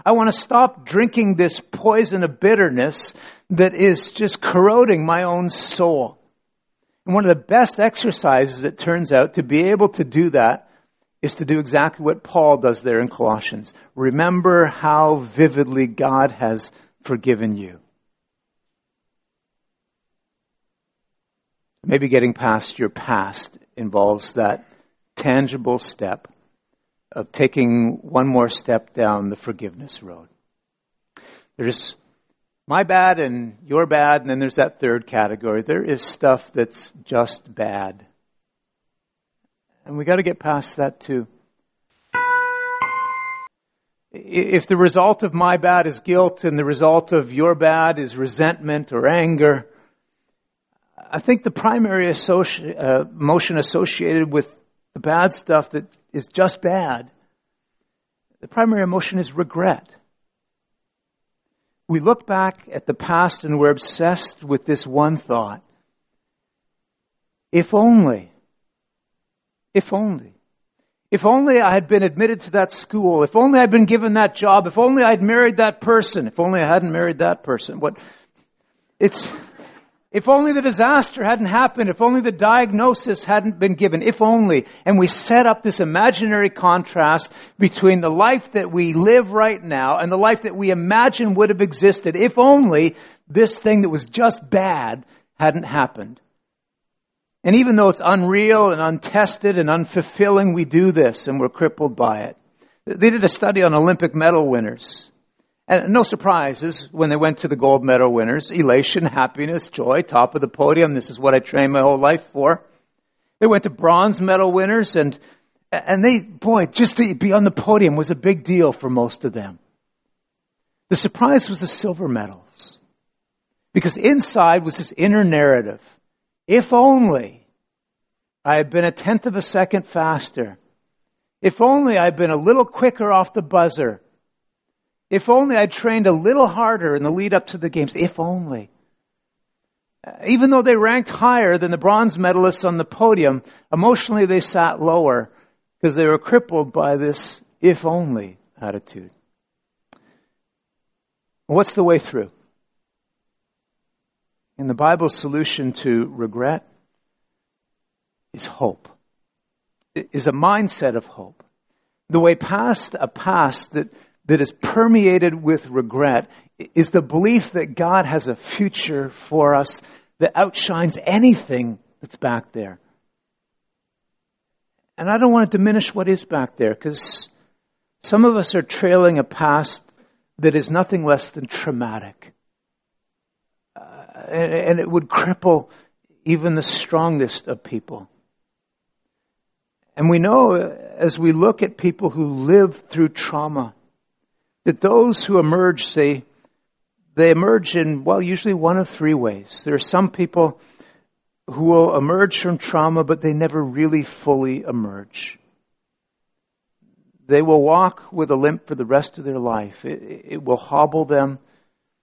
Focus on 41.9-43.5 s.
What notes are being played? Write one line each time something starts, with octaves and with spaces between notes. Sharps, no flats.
B4
C6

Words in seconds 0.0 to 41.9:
I want to stop drinking this poison of bitterness that is just corroding my own soul. And one of the best exercises, it turns out, to be able to do that is to do exactly what Paul does there in Colossians. Remember how vividly God has forgiven you. Maybe getting past your past involves that tangible step of taking one more step down the forgiveness road. There's my bad and your bad, and then there's that third category. There is stuff that's just bad. And we gotta get past that too.